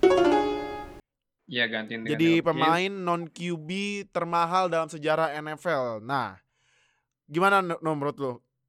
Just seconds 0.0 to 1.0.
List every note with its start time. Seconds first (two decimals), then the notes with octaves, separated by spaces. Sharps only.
0.03 F#4
0.10 C#5
0.17 F4
0.25 D4
0.32 G#4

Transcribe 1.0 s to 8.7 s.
Iya, gantiin Jadi Hopkins. pemain non QB termahal dalam sejarah NFL. Nah gimana no no, menurut lo